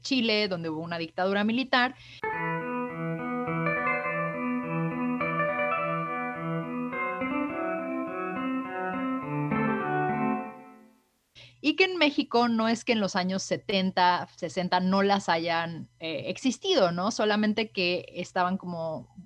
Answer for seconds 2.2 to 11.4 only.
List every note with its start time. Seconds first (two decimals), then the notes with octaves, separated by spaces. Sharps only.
2.24 A4
2.33 E3 B4
2.61 B3
2.90 E3
3.19 B3
3.47 E3
3.66 D5
3.76 B3
3.87 C5
4.05 E3 D5
4.34 B3
4.63 E3
4.91 B3
5.20 E3 D5
5.39 D5
5.49 B3
5.59 D5
5.71 E5
5.77 E3 D5
6.06 B3
6.35 E3
6.63 B3
6.92 F#3 C5
7.21 C4
7.31 D4
7.49 F#3 E4
7.79 C4
8.07 F#3
8.36 C4
8.65 F#3
8.94 C4
9.22 D3
9.51 A3 C4 A4
9.67 G4
9.80 D3 F#4
10.09 A3 C4